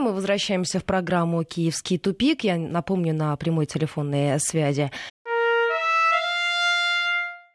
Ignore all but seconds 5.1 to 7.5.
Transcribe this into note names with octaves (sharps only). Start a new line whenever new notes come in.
A#4
E5
F5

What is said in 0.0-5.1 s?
Мы возвращаемся в программу «Киевский тупик». Я напомню, на прямой телефонной связи